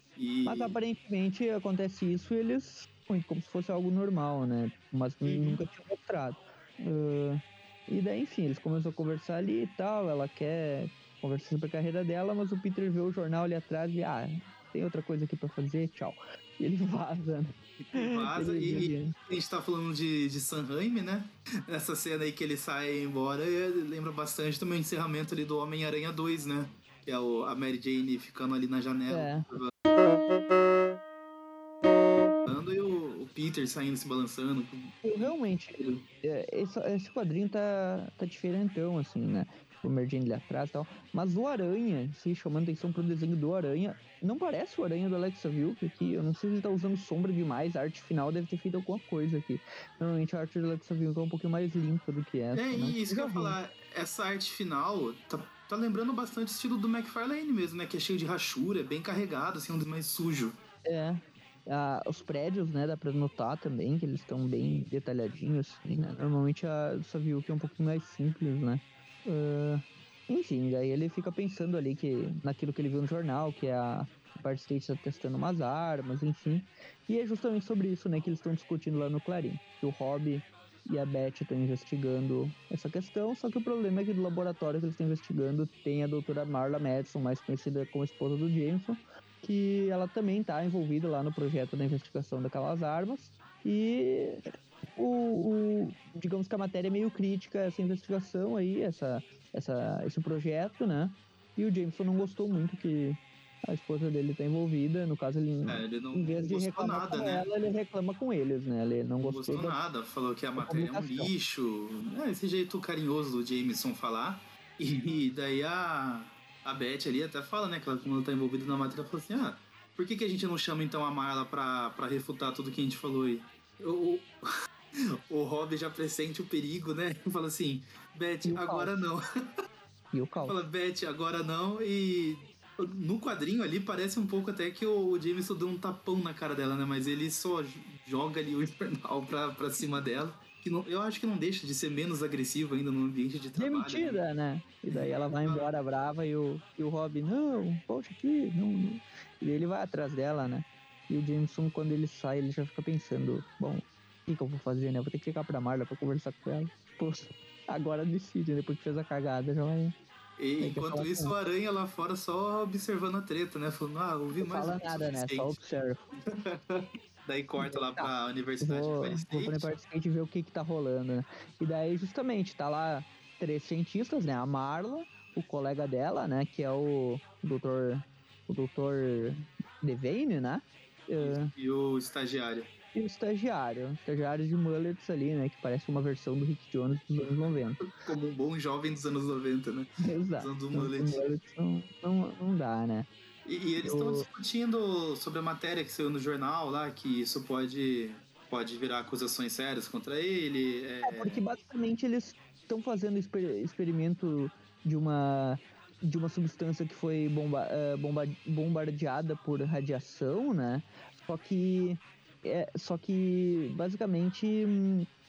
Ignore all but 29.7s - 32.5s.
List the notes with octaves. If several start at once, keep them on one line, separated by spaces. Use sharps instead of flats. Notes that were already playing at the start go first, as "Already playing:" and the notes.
D#4
F#3
E3
F#3
F#3
F#3 D#4
D#4